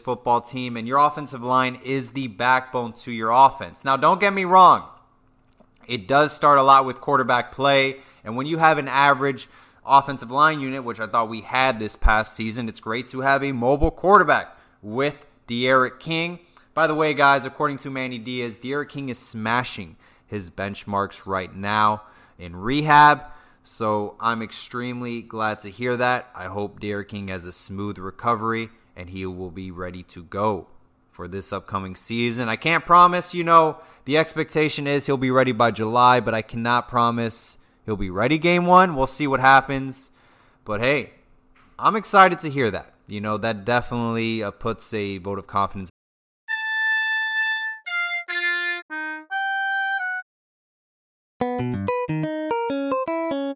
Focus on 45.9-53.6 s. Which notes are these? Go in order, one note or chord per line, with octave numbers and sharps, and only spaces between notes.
A5
F5
F4
D#4
G5
F#5
B3
B2
G2
B4
D#3
D#4
A#4
C#4
C5
E4
C#4